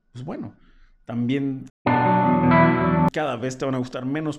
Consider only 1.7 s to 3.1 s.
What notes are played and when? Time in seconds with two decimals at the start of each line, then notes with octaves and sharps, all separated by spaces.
1.86 B2 D4
2.05 F#3
2.24 E2
2.43 B2
2.51 E4
2.62 E2 D4
2.81 F#3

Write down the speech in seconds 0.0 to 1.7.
pues bueno. También